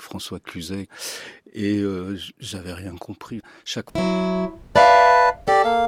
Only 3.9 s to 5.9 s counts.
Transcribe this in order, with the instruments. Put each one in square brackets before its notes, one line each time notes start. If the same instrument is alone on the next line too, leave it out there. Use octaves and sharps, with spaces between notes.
[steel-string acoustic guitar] F#3 E4
[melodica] B4 A5 [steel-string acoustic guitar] D5 E5 F5
[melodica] G4 D5 [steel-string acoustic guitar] A4
[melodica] A#3 F5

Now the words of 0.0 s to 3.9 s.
François Cluzet. Et euh, j'avais rien compris. Chaque